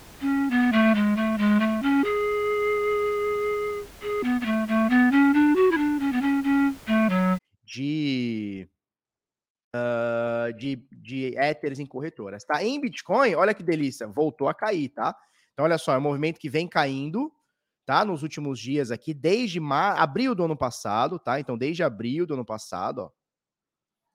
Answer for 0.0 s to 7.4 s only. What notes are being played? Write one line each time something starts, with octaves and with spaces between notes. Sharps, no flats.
C#4
B3
A3
G#3
A3
G#3
A3
C#4
G#4
G#4
B3
B3
A3
A3
B3
C#4
D4
F#4
E4
D4
C#4
B3
C#4
C#4
A3
F#3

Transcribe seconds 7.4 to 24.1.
de, uh, de, de Ethers em corretoras, tá? Em Bitcoin, olha que delícia, voltou a cair, tá? Então, olha só, é um movimento que vem caindo, tá? Nos últimos dias aqui, desde mar... abril do ano passado, tá? Então, desde abril do ano passado, ó.